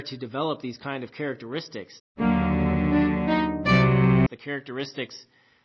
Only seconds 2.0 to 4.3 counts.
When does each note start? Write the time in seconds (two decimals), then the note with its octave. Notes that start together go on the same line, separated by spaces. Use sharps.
2.19 D#2 D3 F#3 A#3
2.92 D4
3.28 D#4
3.65 C2 C3 F#3 D5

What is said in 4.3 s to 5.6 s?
the characteristics